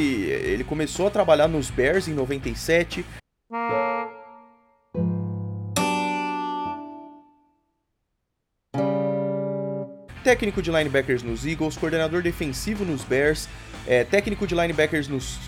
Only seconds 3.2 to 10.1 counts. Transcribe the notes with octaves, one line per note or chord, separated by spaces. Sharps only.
A#3
A4 C#5 A5
G#2 F3 B4
F#3 B3 D4 G4
E4
C#3 G3